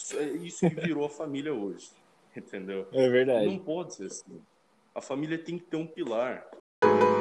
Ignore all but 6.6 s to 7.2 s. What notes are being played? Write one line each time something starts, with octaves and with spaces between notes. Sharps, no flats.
G#2 F#3 A3 G#4 B4
B4